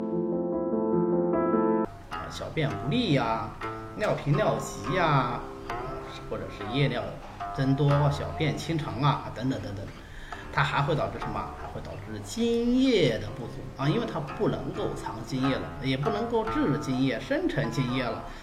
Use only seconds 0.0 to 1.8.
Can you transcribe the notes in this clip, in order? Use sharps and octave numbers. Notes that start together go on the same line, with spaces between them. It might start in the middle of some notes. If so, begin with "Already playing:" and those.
Already playing: F3 A3 C4 E4
F3
C4
E4
A3
F3
C4
E4
A3